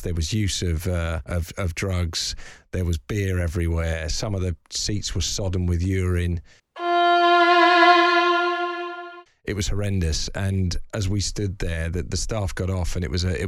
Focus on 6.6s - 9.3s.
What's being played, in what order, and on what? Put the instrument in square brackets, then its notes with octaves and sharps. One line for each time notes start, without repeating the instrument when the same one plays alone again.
[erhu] F4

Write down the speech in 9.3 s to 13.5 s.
It was horrendous. And as we stood there, the, the staff got off, and it was a it